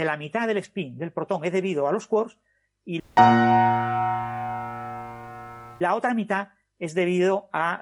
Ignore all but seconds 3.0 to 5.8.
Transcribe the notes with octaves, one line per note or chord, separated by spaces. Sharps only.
A#2 F#5 A#5